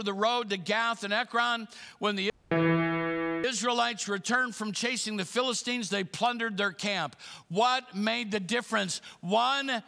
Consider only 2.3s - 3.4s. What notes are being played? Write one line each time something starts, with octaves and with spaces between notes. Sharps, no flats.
E3